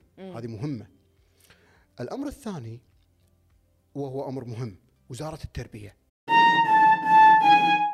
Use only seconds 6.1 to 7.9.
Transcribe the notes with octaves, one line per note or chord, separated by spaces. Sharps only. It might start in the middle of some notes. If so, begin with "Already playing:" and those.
A#5
A5
A5
G#5